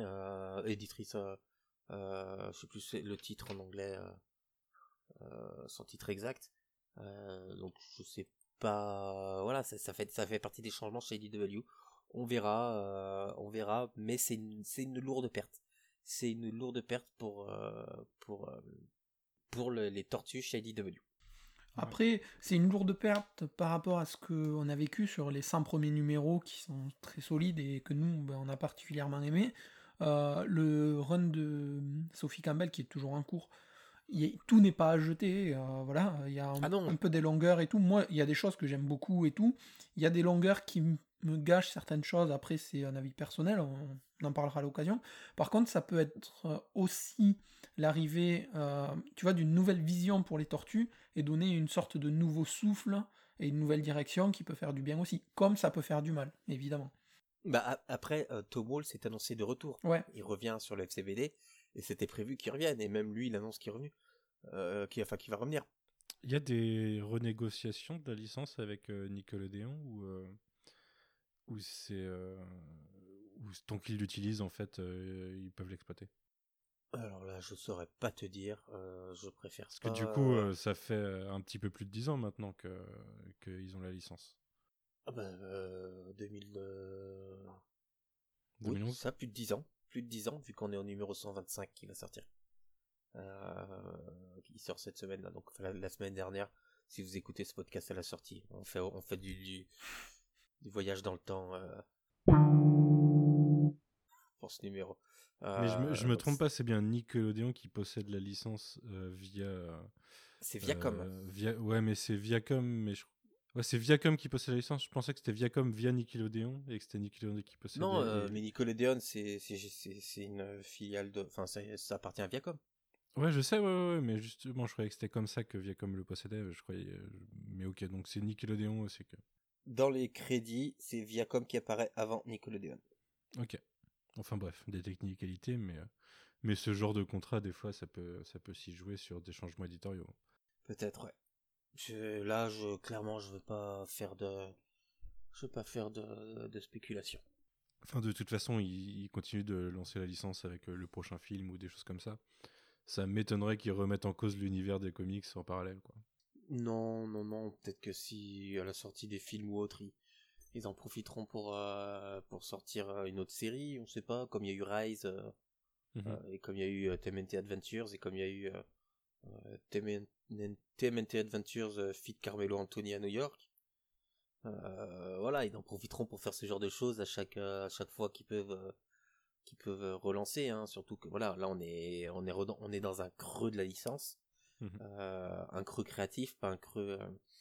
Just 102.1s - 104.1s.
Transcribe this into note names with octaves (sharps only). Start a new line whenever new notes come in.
D3 D#3 F3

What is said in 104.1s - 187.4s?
pour ce numéro. Mais je me, je me Euh, trompe pas, c'est bien Nickelodeon qui possède la licence euh, via. euh, C'est Viacom. via, ouais, mais c'est Viacom, mais je... ouais, c'est Viacom qui possède la licence. Je pensais que c'était Viacom via Nickelodeon et que c'était Nickelodeon qui possédait. non, euh, mais Nickelodeon, c'est, une filiale de, enfin, ça, ça appartient à Viacom. Ouais, je sais, ouais, ouais, ouais, mais justement, je croyais que c'était comme ça que Viacom le possédait. Je croyais, euh, mais ok, donc c'est Nickelodeon aussi que. Dans les crédits, c'est Viacom qui apparaît avant Nickelodeon. Ok. Enfin bref, des technicalités, mais euh, mais ce genre de contrat, des fois, ça peut ça peut s'y jouer sur des changements éditoriaux. Peut-être, ouais. Je, là, je, clairement, je veux pas faire de, je veux pas faire de, de spéculation. Enfin, de toute façon, ils, continuent de lancer la licence avec euh, le prochain film ou des choses comme ça. Ça m'étonnerait qu'ils remettent en cause l'univers des comics en parallèle, quoi. Non, non, non. Peut-être que si à la sortie des films ou autres, ils, ils en profiteront pour euh, pour sortir euh, une autre série. On sait pas, comme il y a eu Rise euh, Mhm. euh, et comme il y a eu TMNT Adventures et comme il y a eu euh, euh, TMN TMNT Adventures euh, Fit Carmelo Anthony à New York. Euh, voilà, ils en profiteront pour faire ce genre de choses à chaque euh, à chaque fois qu'ils peuvent euh, qu'ils peuvent relancer. Hein, surtout que voilà, là on est on est redans- on est dans un creux de la licence, Mhm. euh, un creux créatif, pas un creux